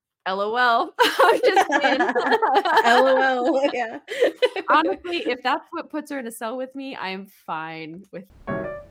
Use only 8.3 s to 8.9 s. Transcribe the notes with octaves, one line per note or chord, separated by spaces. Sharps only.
C2 C3 D#3 F#3 C#5
D5